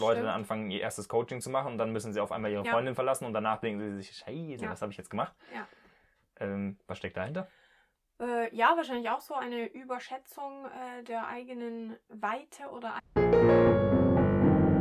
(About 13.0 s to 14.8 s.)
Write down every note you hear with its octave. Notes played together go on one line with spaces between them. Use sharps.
A#1 G#4
A#4
A#2 F3
C#5
G1
F2 C3
G1
F2 D#3